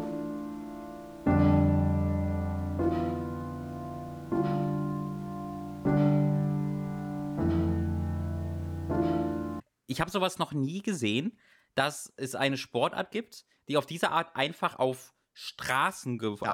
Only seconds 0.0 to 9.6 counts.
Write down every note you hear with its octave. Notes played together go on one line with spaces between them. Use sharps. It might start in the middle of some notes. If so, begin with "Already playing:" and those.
Already playing: E3 A3 D4 F4
F2 D3 G3 D4
E3 B3 F4
D3 G3 D4 F4
D3 G3 D4
F2 E3 A3
E3 A3 D4 F4